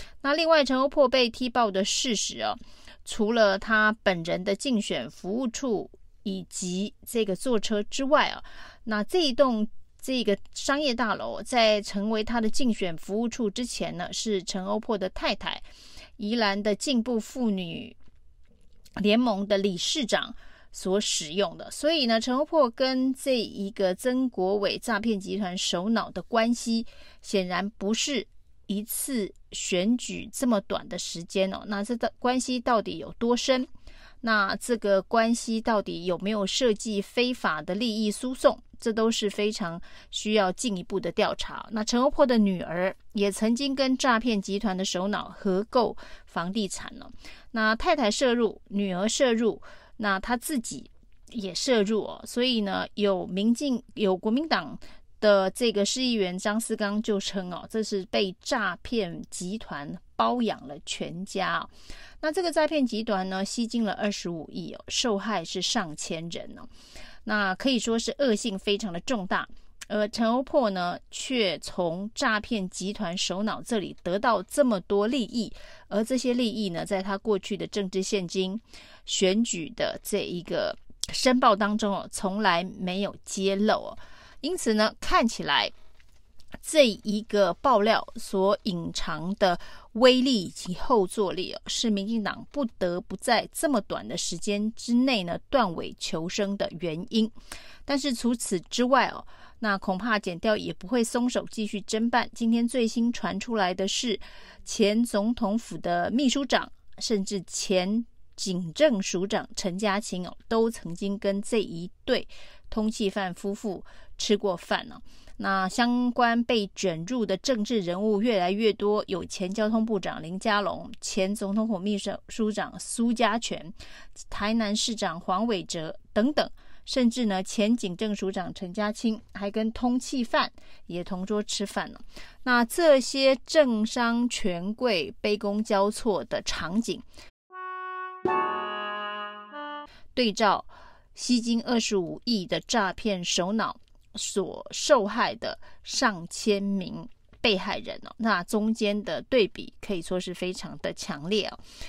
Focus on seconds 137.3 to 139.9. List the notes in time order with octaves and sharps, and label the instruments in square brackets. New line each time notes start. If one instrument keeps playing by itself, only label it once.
[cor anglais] F#4
[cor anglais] G#3 [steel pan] F#4 A5
[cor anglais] D4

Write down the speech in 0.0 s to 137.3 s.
那另外陈欧珀被踢爆的事实哦，除了他本人的竞选服务处。以及这个坐车之外啊，那这一栋这个商业大楼在成为他的竞选服务处之前呢，是陈欧珀的太太，宜兰的进步妇女联盟的理事长所使用的。所以呢，陈欧珀跟这一个曾国伟诈骗集团首脑的关系，显然不是一次选举这么短的时间哦。那这的关系到底有多深？那这个关系到底有没有涉及非法的利益输送？这都是非常需要进一步的调查。那陈欧珀的女儿也曾经跟诈骗集团的首脑合购房地产了。那太太涉入，女儿涉入，那他自己也涉入哦。所以呢，有民进有国民党的这个市议员张思刚就称哦，这是被诈骗集团包养了全家哦。那这个诈骗集团呢，吸金了二十五亿哦，受害是上千人哦。那可以说是恶性非常的重大。而陈欧珀呢，却从诈骗集团首脑这里得到这么多利益，而这些利益呢，在他过去的政治献金、选举的这一个申报当中哦，从来没有揭露哦。因此呢，看起来这一个爆料所隐藏的威力以及后坐力哦，是民进党不得不在这么短的时间之内呢，断尾求生的原因。但是除此之外哦。那恐怕检调也不会松手，继续侦办。今天最新传出来的是，前总统府的秘书长，甚至前警政署长陈家钦哦，都曾经跟这一对通缉犯夫妇吃过饭呢。那相关被卷入的政治人物越来越多，有前交通部长林佳龙，前总统府秘书书长苏家全，台南市长黄伟哲等等。甚至呢，前警政署长陈家钦还跟通缉犯也同桌吃饭呢。那这些政商权贵杯弓交错的场景，